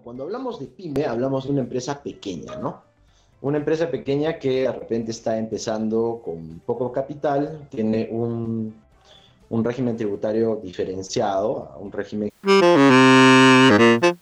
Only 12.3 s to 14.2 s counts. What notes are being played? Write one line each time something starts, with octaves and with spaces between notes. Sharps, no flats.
G3
F3
C#3
C3
G#2
A#2
F3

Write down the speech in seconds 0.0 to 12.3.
cuando hablamos de pyme, hablamos de una empresa pequeña, ¿no? Una empresa pequeña que de repente está empezando con poco capital, tiene un, un régimen tributario diferenciado a un régimen